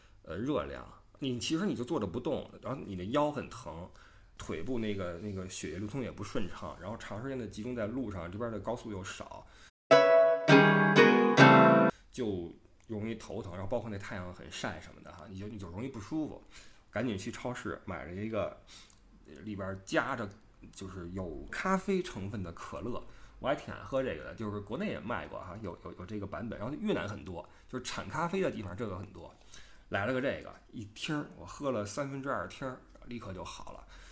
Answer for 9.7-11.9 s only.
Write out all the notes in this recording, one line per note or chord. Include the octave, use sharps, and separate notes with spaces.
B4 C#5 E5
D#3 G3 C#4 G#4
G#3 B3 F#4 G#4 A#4
C#3 E3 G3 A3 C4